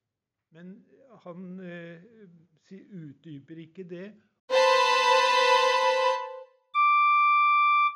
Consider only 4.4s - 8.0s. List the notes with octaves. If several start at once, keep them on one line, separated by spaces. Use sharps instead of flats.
B4 C5 A5 B5
D6